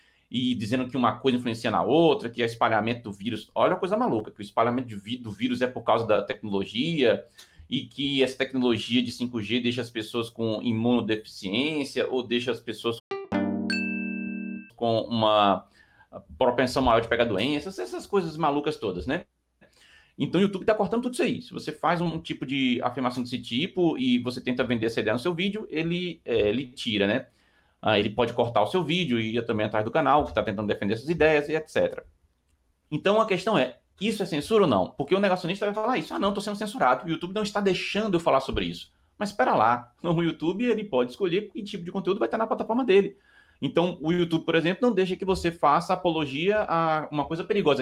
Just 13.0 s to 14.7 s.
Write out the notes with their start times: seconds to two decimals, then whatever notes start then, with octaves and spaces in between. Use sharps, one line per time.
13.11 G4
13.32 G2 G3 A#3 D4 D#4
13.70 G6 E7